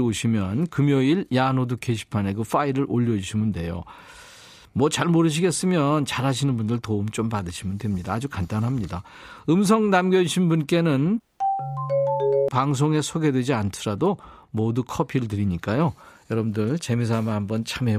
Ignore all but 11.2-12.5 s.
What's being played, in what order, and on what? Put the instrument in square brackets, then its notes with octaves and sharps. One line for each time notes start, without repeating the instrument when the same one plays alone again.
[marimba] G5
C#3
C6
C#5
A5
G#4
C#5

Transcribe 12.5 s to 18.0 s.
방송에 소개되지 않더라도 모두 커피를 드리니까요. 여러분들 재미삼아 한번 참여해